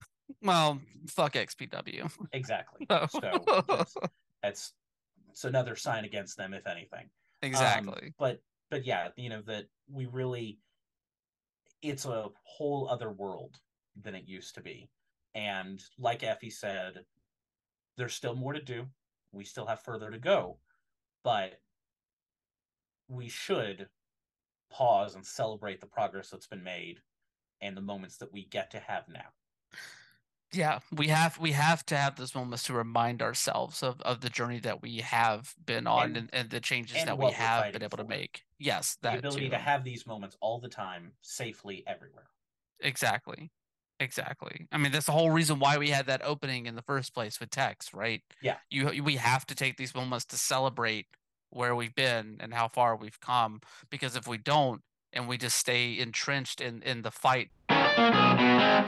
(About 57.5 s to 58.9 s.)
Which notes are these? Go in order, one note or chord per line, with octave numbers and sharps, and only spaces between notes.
D#3 C#4
D5
A#3
B1 G#4
B2
G#3 C4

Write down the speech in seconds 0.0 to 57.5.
Well, fuck XPW. Exactly. so that's, that's it's another sign against them, if anything. Exactly. Um, but but yeah, you know that we really it's a whole other world than it used to be. And like Effy said, there's still more to do. We still have further to go, but we should pause and celebrate the progress that's been made and the moments that we get to have now yeah we have we have to have those moments to remind ourselves of, of the journey that we have been on and, and, and the changes and that we have been able for. to make. Yes that the ability too. to have these moments all the time safely everywhere. Exactly. Exactly. I mean that's the whole reason why we had that opening in the first place with tex right? Yeah. You we have to take these moments to celebrate where we've been and how far we've come because if we don't and we just stay entrenched in in the fight